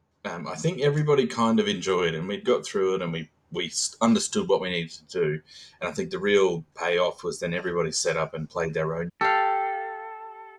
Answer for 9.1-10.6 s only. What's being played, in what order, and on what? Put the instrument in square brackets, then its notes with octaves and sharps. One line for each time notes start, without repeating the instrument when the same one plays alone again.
[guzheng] G4 F5 [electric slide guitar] A4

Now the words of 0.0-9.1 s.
um, I think everybody kind of enjoyed, and we got through it, and we we understood what we needed to do. And I think the real payoff was then everybody set up and played their own